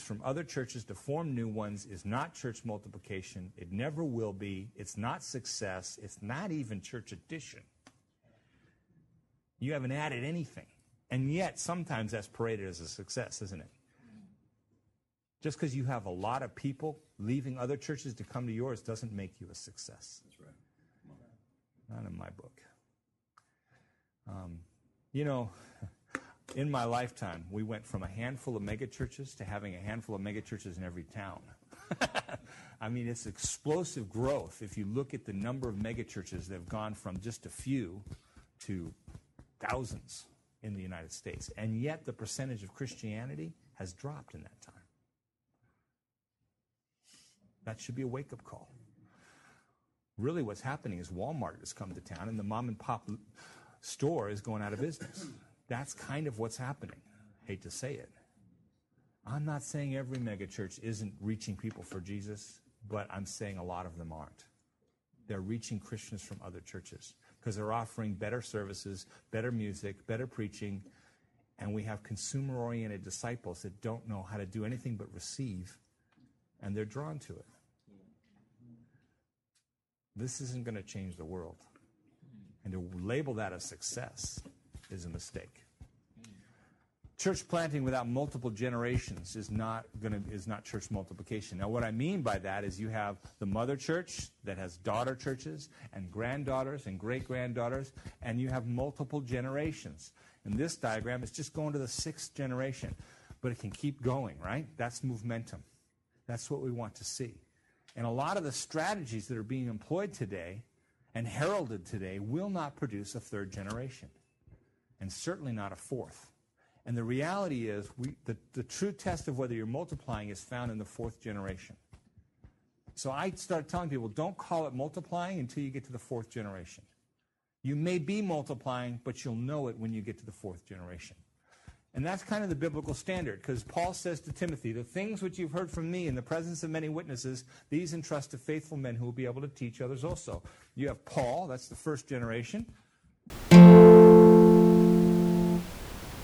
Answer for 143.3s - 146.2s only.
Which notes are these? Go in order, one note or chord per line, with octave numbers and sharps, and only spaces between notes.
F3 A3